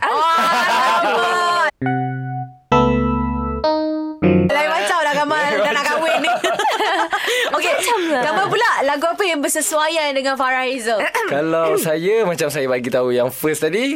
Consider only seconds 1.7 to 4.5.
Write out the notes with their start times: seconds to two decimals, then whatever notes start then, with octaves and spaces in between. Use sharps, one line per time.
1.82 C3 F#5
2.72 C#2 A3 B3 A4 B5 E6
3.64 D#4
4.22 F#2 D#3 F3 F#3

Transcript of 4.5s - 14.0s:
Lain macam lah Kamal Dah nak kahwin ni Okey lah. Pula Lagu apa yang bersesuaian Dengan Farah Hazel Kalau saya macam saya bagi tahu yang first tadi.